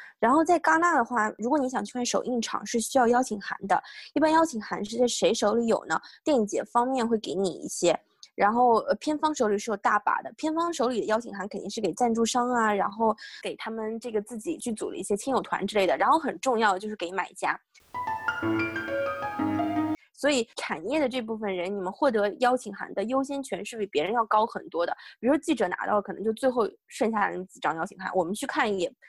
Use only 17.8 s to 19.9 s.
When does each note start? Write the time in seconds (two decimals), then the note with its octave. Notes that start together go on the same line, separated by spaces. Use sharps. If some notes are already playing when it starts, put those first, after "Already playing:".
17.94 B5
18.07 A5
18.28 F6
18.42 A2
18.59 D7
18.76 G6
18.88 C#5
19.06 D#6
19.22 G#5
19.39 G#2
19.59 F5
19.76 D#4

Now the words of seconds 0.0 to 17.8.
然后在戛纳的话，如果你想去看首映场，是需要邀请函的。一般邀请函是在谁手里有呢？电影节方面会给你一些，然后呃片方手里是有大把的。片方手里的邀请函肯定是给赞助商啊，然后给他们这个自己剧组的一些亲友团之类的。然后很重要的就是给买家。